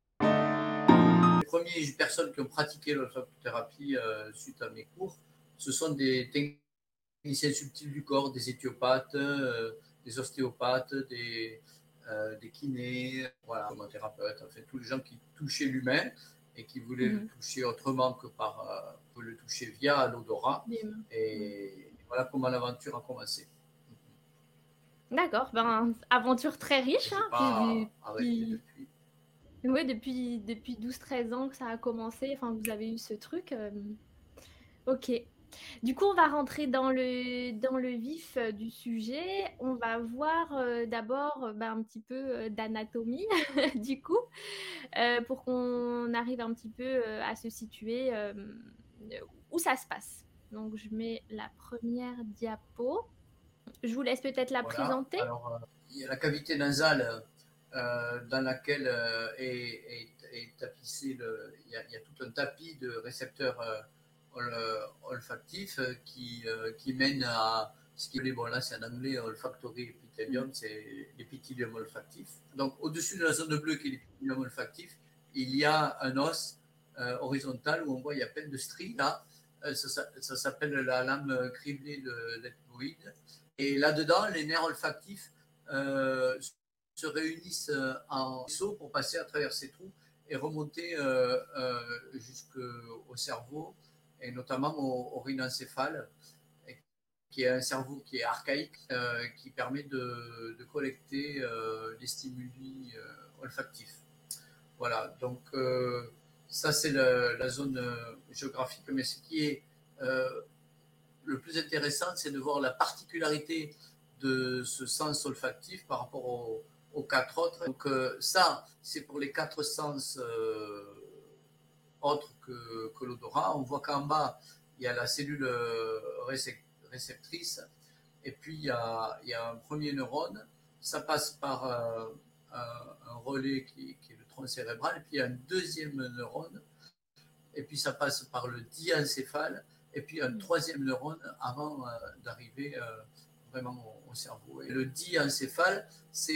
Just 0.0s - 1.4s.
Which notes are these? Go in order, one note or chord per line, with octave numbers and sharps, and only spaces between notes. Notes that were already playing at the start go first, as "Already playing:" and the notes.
D3 A3 D#4
A#2 F3 C4 D#4 A#5
D#6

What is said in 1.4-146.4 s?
premières personnes qui ont pratiqué l'olfactothérapie suite à mes cours, ce sont des techniciens subtils du corps, des éthiopathes, euh, des ostéopathes, des, euh, kinés, voilà, thérapeutes, en fait, tous les gens qui touchaient l'humain et qui voulaient le mhm. toucher autrement que par euh, le toucher via l'odorat. Et voilà comment l'aventure a commencé. D'accord, ben, aventure très riche. Hein, depuis... Oui, depuis, depuis 12-13 ans que ça a commencé, enfin, vous avez eu ce truc. Ok. Du coup, on va rentrer dans le, dans le vif euh, du sujet. On va voir euh, d'abord euh, bah, un petit peu d'anatomie, du coup, pour qu'on arrive un petit peu à se situer où ça se passe. Donc, je mets la première diapo. Je vous laisse peut-être la présenter. Alors, il y a la cavité nasale dans laquelle est, tapissé, le, il, y a, il, y a, tout un tapis de récepteurs olfactif euh, qui, euh, qui mène à ce qui est, bon là c'est en anglais, olfactory epithelium, c'est l'épithélium olfactif. Donc au-dessus de la zone bleue qui est l'épithélium olfactif, il y a un os euh, horizontal où on voit il y a plein de stries là. ça, ça, s'appelle la lame criblée de l'ethmoïde. Et là-dedans, les nerfs olfactifs se réunissent en saut pour passer à travers ces trous et remonter jusqu'au cerveau et notamment au, rhinencéphale, qui est un cerveau qui est archaïque, euh, qui permet de, collecter euh, les stimuli euh, olfactifs. Voilà, donc ça c'est la zone géographique, mais ce qui est le plus intéressant, c'est de voir la particularité de ce sens olfactif par rapport aux, quatre autres. Donc ça, c'est pour les quatre sens autre que, que l'odorat. On voit qu'en bas, il y a la cellule euh, réceptrice, et puis il y, a, il y a, un premier neurone. Ça passe par euh, un, relais qui, est le tronc cérébral, et puis il y a un deuxième neurone, et puis ça passe par le diencéphale, et puis un troisième neurone avant euh, d'arriver vraiment au, cerveau. Et le diencéphale, c'est